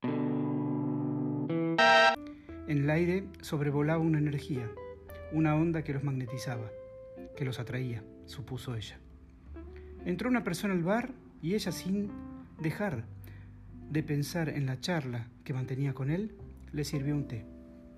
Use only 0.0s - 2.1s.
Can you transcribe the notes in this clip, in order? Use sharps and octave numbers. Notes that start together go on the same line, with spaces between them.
B2 D3
E3
A#3 E5 G5 A#5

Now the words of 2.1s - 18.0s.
En el aire sobrevolaba una energía, una onda que los magnetizaba, que los atraía, supuso ella. Entró una persona al bar y ella sin dejar de pensar en la charla que mantenía con él, le sirvió un té.